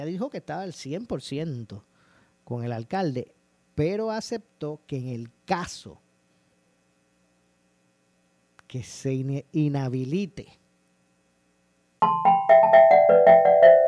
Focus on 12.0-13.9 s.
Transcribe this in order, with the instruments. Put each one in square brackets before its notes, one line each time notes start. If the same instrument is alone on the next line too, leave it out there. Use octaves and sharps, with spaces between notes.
[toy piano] A5 C6
G5 B5
E5 G5
A5
E5 G5
D5 F#5
B4 D5
E5 G5
D5 F#5
C5 E5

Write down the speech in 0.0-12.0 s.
dijo que estaba al 100% con el alcalde, pero aceptó que en el caso que se inhabilite